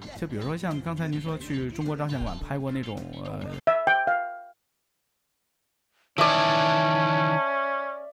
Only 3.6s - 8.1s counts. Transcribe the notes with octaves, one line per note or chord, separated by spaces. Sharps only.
E5
G5
F5
D#3 E3 C#4 D5 E5 A5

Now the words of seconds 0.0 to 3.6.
就比如说像刚才您说去中国照相馆拍过那种呃